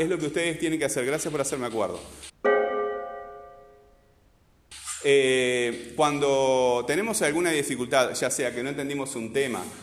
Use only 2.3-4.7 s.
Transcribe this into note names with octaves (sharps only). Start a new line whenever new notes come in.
G#4 C5 C#5 F5 G5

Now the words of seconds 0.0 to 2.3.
Es lo que ustedes tienen que hacer. Gracias por hacerme acuerdo.